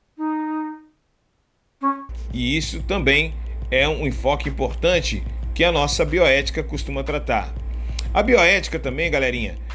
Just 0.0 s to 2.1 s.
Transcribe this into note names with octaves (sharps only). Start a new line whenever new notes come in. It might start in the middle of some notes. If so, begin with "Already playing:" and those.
D#4
C#4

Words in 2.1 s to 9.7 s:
E isso também é um enfoque importante que a nossa bioética costuma tratar. A bioética também, galerinha,